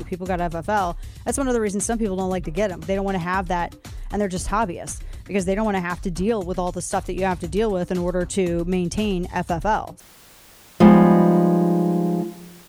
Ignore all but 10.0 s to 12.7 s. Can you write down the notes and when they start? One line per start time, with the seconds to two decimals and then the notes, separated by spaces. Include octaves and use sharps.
10.80 F3 G3 G#3 B3 D#4